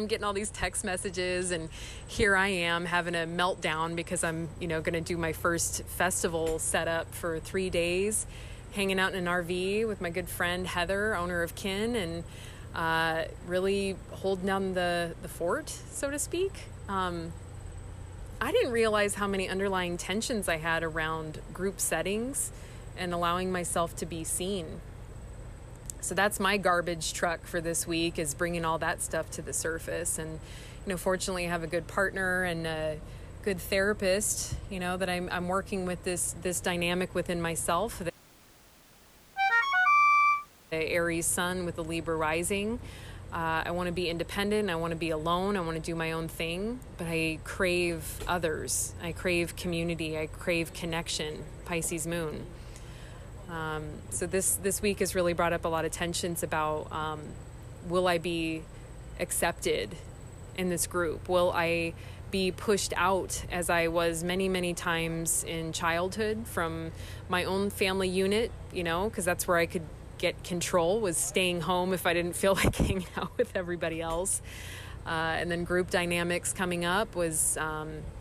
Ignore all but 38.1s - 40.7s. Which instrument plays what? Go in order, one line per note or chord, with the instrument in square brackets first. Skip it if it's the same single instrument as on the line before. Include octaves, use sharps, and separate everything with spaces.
[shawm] G5
A#4
C#6
F#5
D6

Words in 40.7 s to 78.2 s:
Aries sun with the Libra rising. Uh, I want to be independent. I want to be alone. I want to do my own thing, but I crave others. I crave community. I crave connection. Pisces moon. Um, so this this week has really brought up a lot of tensions about um, will I be accepted in this group? Will I be pushed out as I was many many times in childhood from my own family unit? You know, because that's where I could get control was staying home if I didn't feel like hanging out with everybody else. Uh, and then group dynamics coming up was, um,